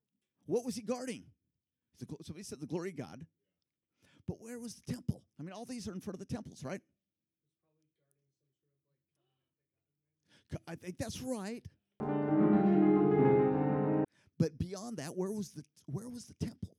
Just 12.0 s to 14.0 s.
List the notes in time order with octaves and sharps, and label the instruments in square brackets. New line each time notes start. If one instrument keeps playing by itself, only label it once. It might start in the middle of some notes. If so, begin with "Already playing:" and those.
Already playing: [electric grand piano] D3 G#3 G4 [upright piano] A#3
[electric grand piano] D4
D4
[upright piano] D#3
[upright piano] F3 [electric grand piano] G#3
[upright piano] G3 [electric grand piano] F4
[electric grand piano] F4
[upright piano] D#3
[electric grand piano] G#4
[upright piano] D3 [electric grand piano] F4
[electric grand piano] G#4
[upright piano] C3
[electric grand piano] G#4
C4
D3
G#3
D#4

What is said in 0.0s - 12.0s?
what was he guarding? Somebody said the glory of God. But where was the temple? I mean, all these are in front of the temples, right? I think that's right.